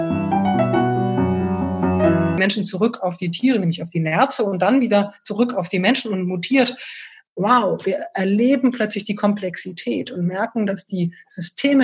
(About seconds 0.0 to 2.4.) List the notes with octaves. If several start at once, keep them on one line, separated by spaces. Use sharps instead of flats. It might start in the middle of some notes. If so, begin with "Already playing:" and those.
Already playing: E3 E4 E5
G2
G3 G5
F#5
B2
E5
B2 F#4 F#5
G3
F#2
G3
F#2
F#2
D#5
E3 E4 E5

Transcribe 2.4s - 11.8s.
Menschen zurück auf die Tiere, nämlich auf die Nerze und dann wieder zurück auf die Menschen und mutiert. Wow, wir erleben plötzlich die Komplexität und merken, dass die Systeme,